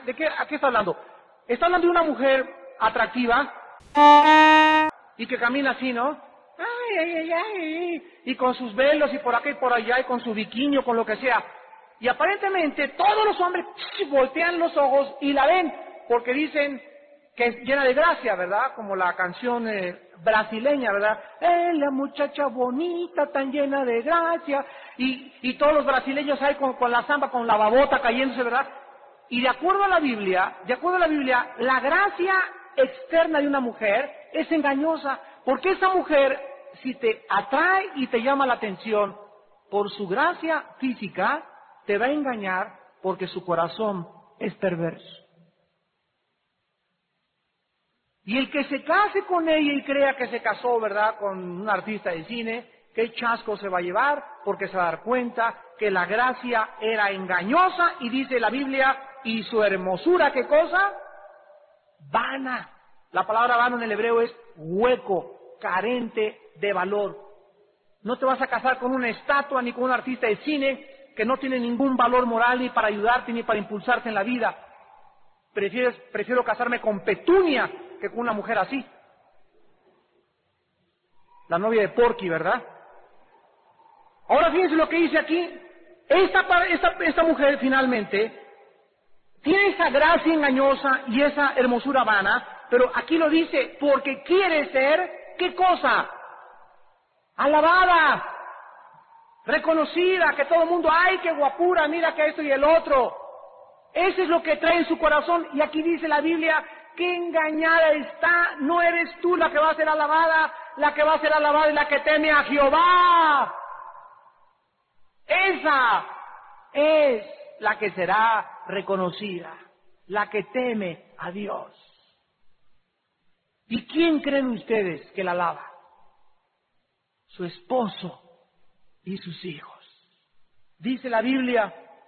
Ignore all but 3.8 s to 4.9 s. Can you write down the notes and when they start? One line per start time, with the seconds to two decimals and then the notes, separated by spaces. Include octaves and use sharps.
3.97 D4
4.25 D#4